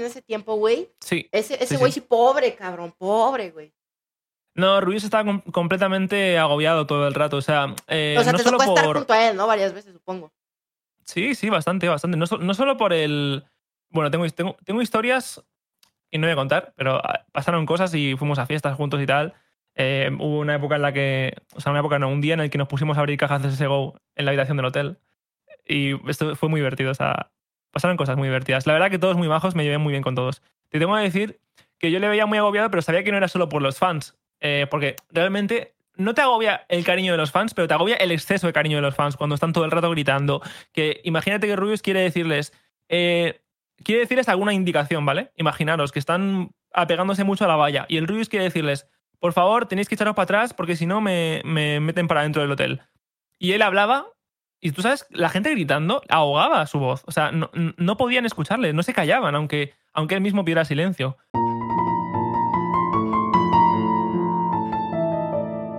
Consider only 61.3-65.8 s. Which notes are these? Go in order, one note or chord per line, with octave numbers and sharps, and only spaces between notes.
A#2 A#5
B5
A#5
F3 B5
A#5
A#2 A5
A#5
F3 B5
C6
A2 C#6
C6
F3 B5
A#5
A2
F3
A2 A5
A5
E3 E5
D#5
A2 D5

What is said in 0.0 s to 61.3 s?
ese tiempo, güey. Sí, Ese, ese Sí, güey sí. sí. pobre, cabrón, pobre, güey. No, Ruiz estaba com- completamente agobiado todo el rato. O sea, eh, o sea, no te solo estar junto a él, ¿no? Varias veces, supongo. Sí, sí, bastante, bastante. No, so- no solo por el. Bueno, tengo, tengo, tengo historias y no voy a contar, pero ah, pasaron cosas y fuimos a fiestas juntos y tal. Eh, hubo una época en la que. O sea, una época, no, un día en el que nos pusimos a abrir cajas de CSGO en la habitación del hotel. Y esto fue muy divertido. O sea, pasaron cosas muy divertidas. La verdad que todos muy bajos, me llevé muy bien con todos. Te tengo que decir que yo le veía muy agobiado, pero sabía que no era solo por los fans. Eh, porque realmente no te agobia el cariño de los fans, pero te agobia el exceso de cariño de los fans cuando están todo el rato gritando. Que imagínate que Rubius quiere decirles. eh, quiere decirles alguna indicación, ¿vale? Imaginaros que están apegándose mucho a la valla. Y el Rubius quiere decirles: por favor, tenéis que echaros para atrás porque si no me, me meten para dentro del hotel. Y él hablaba. Y tú sabes, la gente gritando ahogaba su voz. O sea, no, no podían escucharle, no se callaban, aunque, aunque él mismo pidiera silencio.